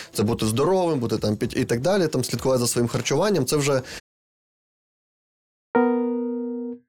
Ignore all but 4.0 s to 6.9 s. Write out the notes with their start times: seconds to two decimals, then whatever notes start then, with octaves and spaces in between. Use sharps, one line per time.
5.75 B3 A#4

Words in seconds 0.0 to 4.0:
це бути здоровим, бути там і так далі. Там слідкувати за своїм харчуванням. Це вже